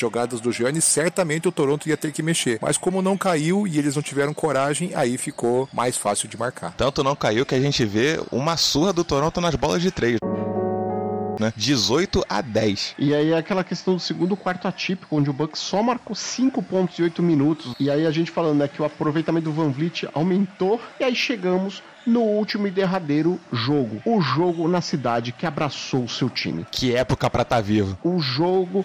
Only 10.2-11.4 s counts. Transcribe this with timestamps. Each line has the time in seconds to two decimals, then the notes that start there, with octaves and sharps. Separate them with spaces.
10.22 G#2 F#3 A3 F#4
10.55 F#3 F#4
10.89 G#3 G#4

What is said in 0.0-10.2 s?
jogadas do Giannis, certamente o Toronto ia ter que mexer. Mas como não caiu e eles não tiveram coragem, aí ficou mais fácil de marcar. Tanto não caiu que a gente vê uma surra do Toronto nas bolas de três,